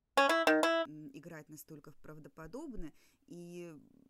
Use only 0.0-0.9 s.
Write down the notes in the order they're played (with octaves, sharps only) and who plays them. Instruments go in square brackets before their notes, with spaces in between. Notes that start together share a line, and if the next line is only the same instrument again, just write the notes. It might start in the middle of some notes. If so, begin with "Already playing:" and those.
[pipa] C#4
E4
D#3
E4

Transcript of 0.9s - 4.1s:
играть настолько правдоподобно, и,